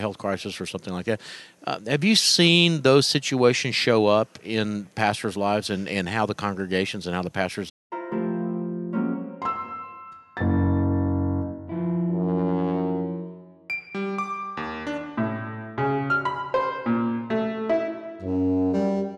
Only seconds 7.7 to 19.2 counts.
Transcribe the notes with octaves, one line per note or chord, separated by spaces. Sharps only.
E4 F4 C5 A#5
F3 A3 C4 E4 G4 A#4
F#3 G#3 A#3 C4 C#4
C6 E6
F#1 A6
F3 E4
F#2
D7
G3
D6
D#2
D4
A2
C#3
F6
B5
C5
A#2
A3
E4
F#2
G3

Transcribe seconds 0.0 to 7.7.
health crisis or something like that. Uh, have you seen those situations show up in pastors' lives and, and how the congregations and how the pastors